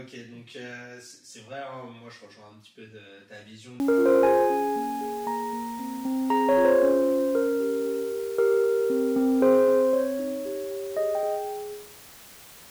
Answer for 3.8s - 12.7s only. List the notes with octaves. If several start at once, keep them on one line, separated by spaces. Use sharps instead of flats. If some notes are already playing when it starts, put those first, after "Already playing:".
Already playing: C#4
A#4
F4
C5
G#4 G#5
C#4
A#3
G#4
A#3 A#5
A#3
C4
C4
G#4 A#5
C#5
F4
C5
C#4
C#4
C#4 A#4
G4
G4
G4
G4 A#4
G4
C4
C4
G#4 C5
C4
C4 C#5
D#4
G4
G4
G#4 D#5
G5
G#4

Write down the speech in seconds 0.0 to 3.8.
Ok, donc euh, c'est vrai, hein, moi je rejoins un petit peu de- ta vision